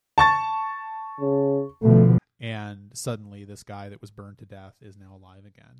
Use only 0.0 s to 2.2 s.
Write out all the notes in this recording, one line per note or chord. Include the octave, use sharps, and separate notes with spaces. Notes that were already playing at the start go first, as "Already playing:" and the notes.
A5 C#6 A6
C#3
B2 D3 F3 A3